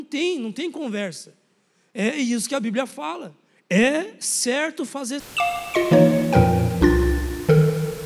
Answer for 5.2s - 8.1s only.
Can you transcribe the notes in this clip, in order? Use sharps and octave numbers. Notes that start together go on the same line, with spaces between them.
F5 D6 E7
F4 D#5 C6 C#7
E3 A#3 D#4 C#5
F2 A#2 F3 A#4 B4 G5
C2 D4 F4 A6
D#3 A4 A#4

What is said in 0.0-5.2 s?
tem, não tem conversa. É isso que a Bíblia fala. É certo fazer